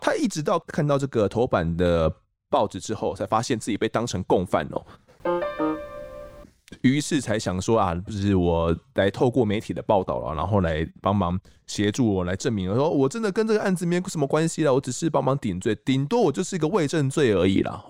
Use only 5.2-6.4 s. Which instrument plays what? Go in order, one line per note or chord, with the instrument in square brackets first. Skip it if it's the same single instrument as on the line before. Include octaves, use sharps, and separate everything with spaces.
[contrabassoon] F3 [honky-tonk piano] C5
[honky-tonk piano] D5
[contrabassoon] D#3 [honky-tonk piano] D5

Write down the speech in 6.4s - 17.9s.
于是才想说啊，不是我来透过媒体的报道了，然后来帮忙协助我来证明，说我真的跟这个案子没有什么关系了，我只是帮忙顶罪，顶多我就是一个伪证罪而已啦。